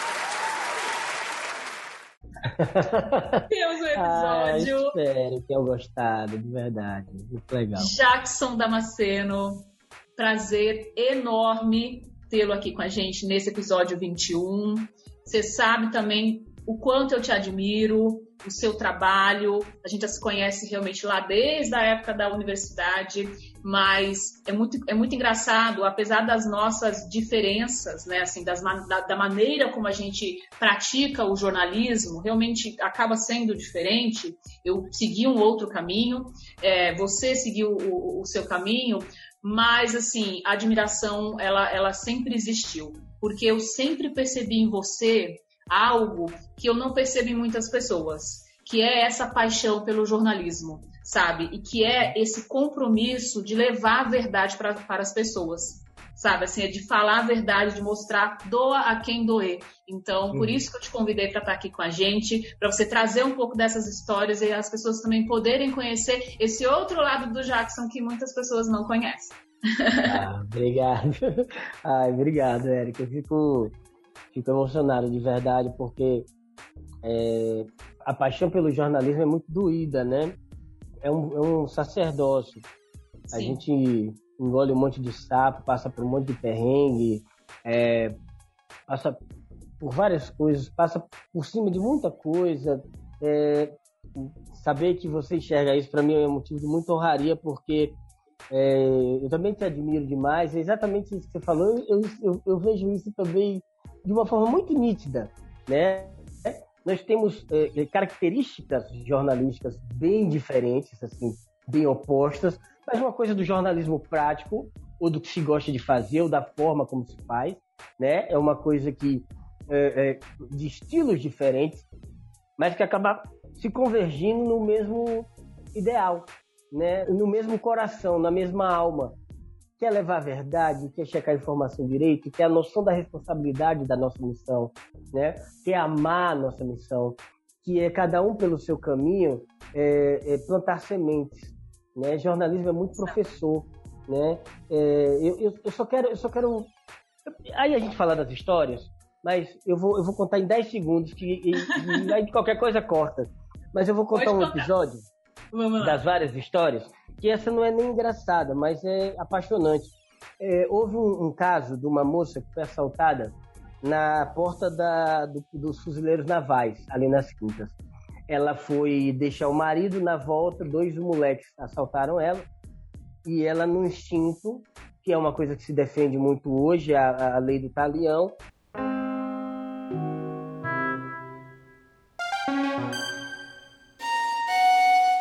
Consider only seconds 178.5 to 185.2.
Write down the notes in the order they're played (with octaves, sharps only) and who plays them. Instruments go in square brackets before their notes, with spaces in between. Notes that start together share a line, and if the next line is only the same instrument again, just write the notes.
[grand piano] G#3 C4
[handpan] D#3 F#4
[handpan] C3 [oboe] E4
[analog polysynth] F5
G5
C#4
C#4
B2
G6
[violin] A#5
F#5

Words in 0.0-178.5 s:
Temos um episódio. Ah, espero que tenham gostado, de verdade. Muito legal. Jackson Damasceno, prazer enorme tê-lo aqui com a gente nesse episódio 21. Você sabe também o quanto eu te admiro, o seu trabalho. A gente já se conhece realmente lá desde a época da universidade, mas é muito, é muito engraçado, apesar das nossas diferenças, né, assim, das, da, da maneira como a gente pratica o jornalismo, realmente acaba sendo diferente. Eu segui um outro caminho, é, você seguiu o, o seu caminho, mas assim, a admiração ela, ela sempre existiu, porque eu sempre percebi em você algo que eu não percebo em muitas pessoas, que é essa paixão pelo jornalismo, sabe? E que é esse compromisso de levar a verdade pra, para as pessoas, sabe? Assim, é de falar a verdade, de mostrar doa a quem doer. Então, uhum. por isso que eu te convidei para estar aqui com a gente, para você trazer um pouco dessas histórias e as pessoas também poderem conhecer esse outro lado do Jackson que muitas pessoas não conhecem. Ah, obrigado. Ai, obrigado, Érica. Eu fico fico emocionado de verdade, porque é, a paixão pelo jornalismo é muito doída, né? É um, é um sacerdócio. Sim. A gente engole um monte de sapo, passa por um monte de perrengue, é, passa por várias coisas, passa por cima de muita coisa. É, saber que você enxerga isso para mim é um motivo de muita honraria, porque é, eu também te admiro demais. É exatamente isso que você falou. Eu, eu, eu, vejo isso também de uma forma muito nítida, né? Nós temos é, características jornalísticas bem diferentes, assim, bem opostas, mas uma coisa do jornalismo prático ou do que se gosta de fazer ou da forma como se faz, né? É uma coisa que é, é, de estilos diferentes, mas que acaba se convergindo no mesmo ideal, né? no mesmo coração, na mesma alma. Quer levar a verdade, quer checar a informação direito, quer a noção da responsabilidade da nossa missão, né? quer amar a nossa missão, que é cada um pelo seu caminho é, é plantar sementes. Né? Jornalismo é muito professor. Né? É, eu, eu, só quero, eu só quero. Aí a gente fala das histórias, mas eu vou, eu vou contar em 10 segundos, que e, e aí qualquer coisa corta. Mas eu vou contar Pode um contar. episódio das várias histórias, que essa não é nem engraçada, mas é apaixonante. É, houve um, um, caso de uma moça que foi assaltada na porta da, do, dos fuzileiros navais, ali nas quintas. Ela foi deixar o marido na volta, dois moleques assaltaram ela, e ela, no instinto, que é uma coisa que se defende muito hoje, a, a lei do talião,